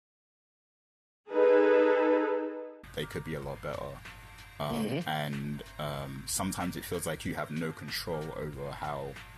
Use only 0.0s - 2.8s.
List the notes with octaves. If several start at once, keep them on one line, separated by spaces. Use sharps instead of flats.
D#4 G#4 A4 B4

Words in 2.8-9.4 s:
They could be a lot better. Um, And um, sometimes it feels like you have no control over how